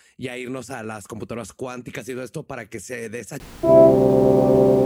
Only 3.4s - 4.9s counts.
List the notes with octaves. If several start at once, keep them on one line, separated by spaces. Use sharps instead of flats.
D2 C3 G3 E4
G4